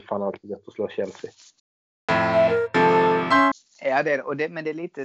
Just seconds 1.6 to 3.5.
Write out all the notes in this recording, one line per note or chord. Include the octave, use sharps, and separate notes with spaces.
F2 A2
E5
A#4
G#1 C3 F3 A4
C#4 E5 C6 G6